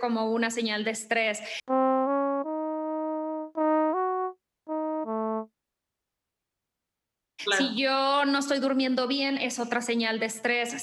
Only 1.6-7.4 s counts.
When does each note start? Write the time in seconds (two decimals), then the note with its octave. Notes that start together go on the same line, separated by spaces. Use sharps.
1.70 C4
2.07 C#4
2.45 D#4
3.57 D#4
3.94 F#4
4.69 D#4
5.06 A3